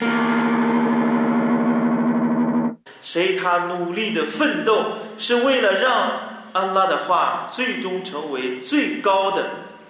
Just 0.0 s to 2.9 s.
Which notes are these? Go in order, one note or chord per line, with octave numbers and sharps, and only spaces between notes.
E2 A#3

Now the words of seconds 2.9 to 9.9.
：“谁他努力的奋斗，是为了让安拉的话最终成为最高的，